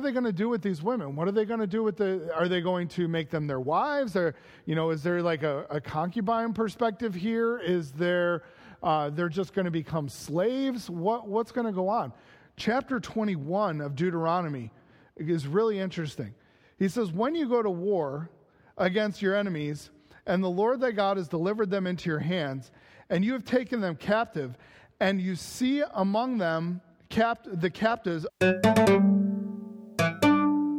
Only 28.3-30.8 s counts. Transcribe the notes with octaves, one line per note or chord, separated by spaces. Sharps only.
F#3
A3
A3
G3
E3
D4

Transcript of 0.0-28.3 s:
they going to do with these women? What are they going to do with the, are they going to make them their wives? Or, you know, is there like a, a concubine perspective here? Is there, uh, they're just going to become slaves? What, what's going to go on? Chapter 21 of Deuteronomy is really interesting. He says, When you go to war against your enemies, and the Lord thy God has delivered them into your hands, and you have taken them captive, and you see among them capt- the captives